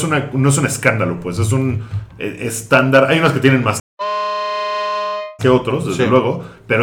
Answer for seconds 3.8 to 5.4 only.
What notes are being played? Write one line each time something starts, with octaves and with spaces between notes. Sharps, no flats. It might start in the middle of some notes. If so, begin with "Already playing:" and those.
D#5 C6